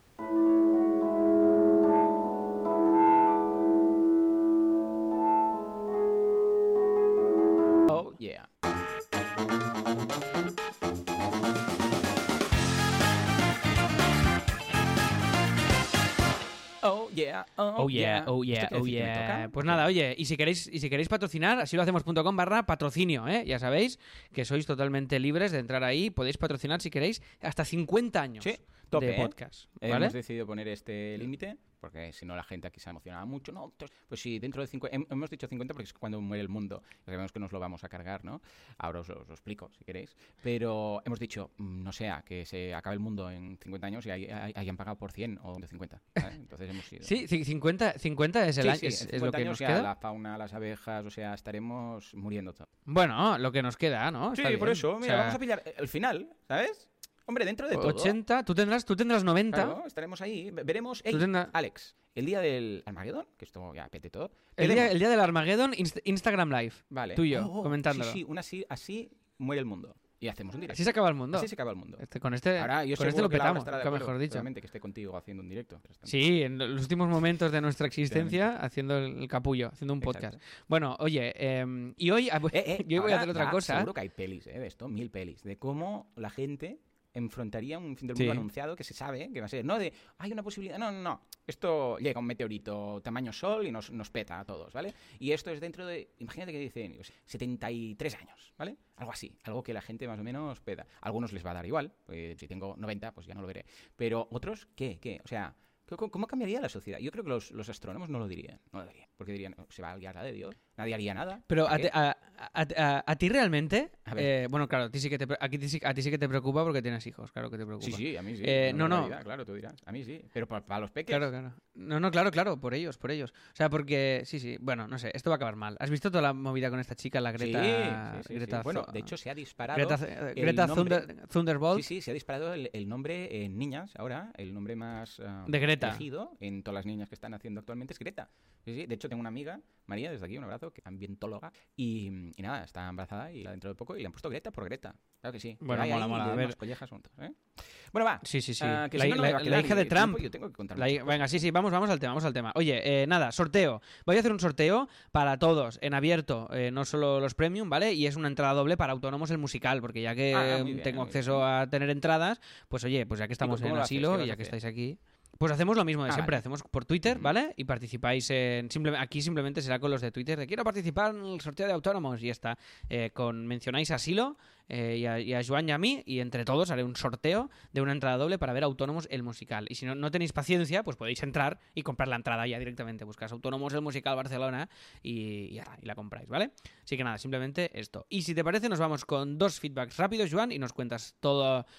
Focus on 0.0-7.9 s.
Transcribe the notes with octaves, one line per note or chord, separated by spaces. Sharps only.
A2 B4
D5
C#5
G#3
F#4
G#3 E4
A2
G#2 D4
B3
B3 E4
A4
G#2 B4
D5
A2
A2
A2
A2
B3 A4
G#3
F#4
G#3 G#4
G#3
B3 F#4
G#4
A2 F#4
G#4
A2 E4